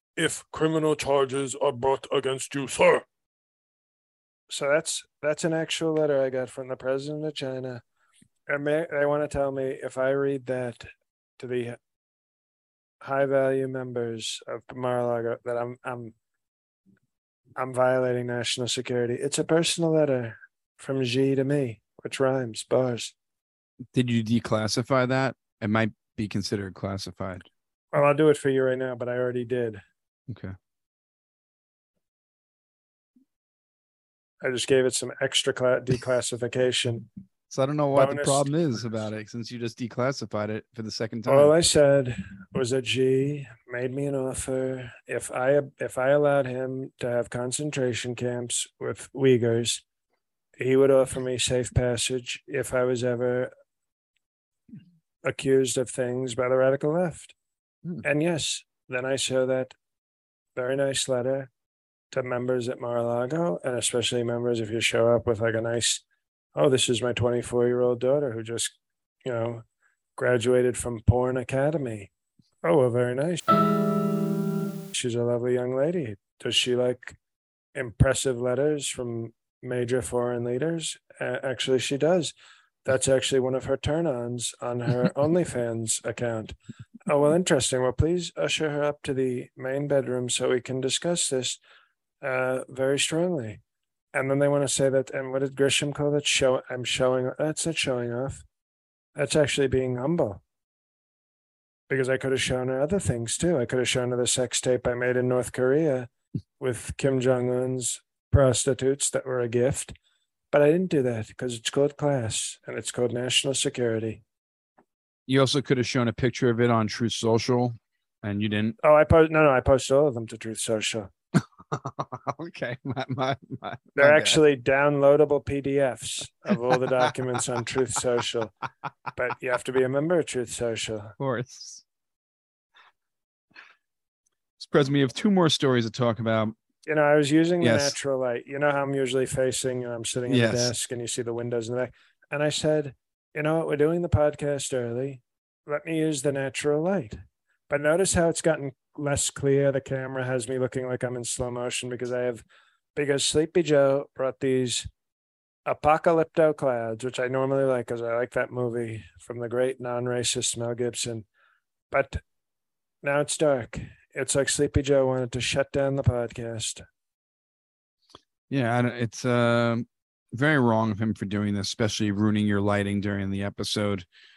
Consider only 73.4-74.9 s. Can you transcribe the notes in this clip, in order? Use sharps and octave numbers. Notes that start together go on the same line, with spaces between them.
E3 G3 G#3 E4 D5 E5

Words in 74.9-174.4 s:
She's a lovely young lady. Does she like impressive letters from major foreign leaders? Uh, actually, she does. That's actually one of her turn ons on her OnlyFans account. Oh, well, interesting. Well, please usher her up to the main bedroom so we can discuss this uh, very strongly. And then they want to say that, and what did Grisham call that? Show, I'm showing, that's not showing off. That's actually being humble because I could have shown her other things too. I could have shown her the sex tape I made in North Korea with Kim Jong Un's prostitutes that were a gift. But I didn't do that because it's called class and it's called national security. you also could have shown a picture of it on Truth Social, and you didn't. Oh, I post no, no, I post all of them to Truth Social. okay, my, my, my, They're my bad. actually downloadable PDFs of all the documents on Truth Social, but you have to be a member of Truth Social. of course. Mr. President, we have two more stories to talk about. You know, I was using the natural light. You know how I'm usually facing, know, I'm sitting at Yes. the desk and you see the windows in the back. And I said, you know what, we're doing the podcast early. Let me use the natural light. But notice how it's gotten less clear. The camera has me looking like I'm in slow motion because I have because Sleepy Joe brought these apocalypto clouds, which I normally like because I like that movie from the great non-racist Mel Gibson. But now it's dark. It's like Sleepy Joe wanted to shut down the podcast. Yeah, it's um, very wrong of him for doing this, especially ruining your lighting during the episode.